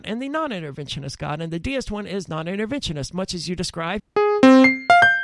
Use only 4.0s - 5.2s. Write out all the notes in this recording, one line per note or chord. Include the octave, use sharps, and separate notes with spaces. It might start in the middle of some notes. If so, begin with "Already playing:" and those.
G#4
C4
C7
F5
G6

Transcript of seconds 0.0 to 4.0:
and the non-interventionist God, and the deist one is non-interventionist. Much as you describe,